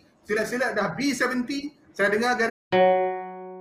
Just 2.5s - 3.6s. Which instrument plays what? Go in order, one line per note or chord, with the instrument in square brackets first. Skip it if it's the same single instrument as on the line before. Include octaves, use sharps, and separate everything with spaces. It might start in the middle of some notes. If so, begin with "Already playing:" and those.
[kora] F#3